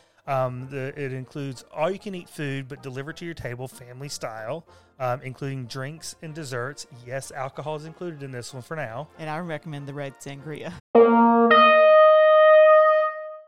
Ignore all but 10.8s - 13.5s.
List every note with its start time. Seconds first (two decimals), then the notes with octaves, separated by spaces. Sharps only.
10.95 A#3
11.50 D#5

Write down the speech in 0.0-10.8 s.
Um, the, it includes all you can eat food, but delivered to your table, family style, um, including drinks and desserts. Yes, alcohol is included in this one for now. and I recommend the red sangria.